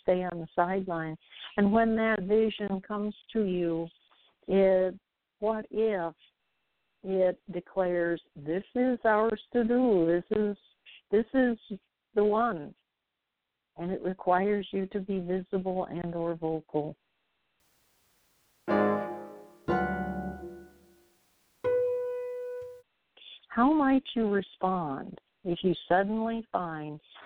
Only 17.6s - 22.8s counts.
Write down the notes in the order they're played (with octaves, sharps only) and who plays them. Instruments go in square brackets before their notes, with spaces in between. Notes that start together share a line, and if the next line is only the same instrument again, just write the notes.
[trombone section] G#1 G#2 [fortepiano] F3 G#3 D5
[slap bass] D2 F#3 G3 [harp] F4 B4 F#5
[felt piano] B4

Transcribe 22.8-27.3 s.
How might you respond if you suddenly find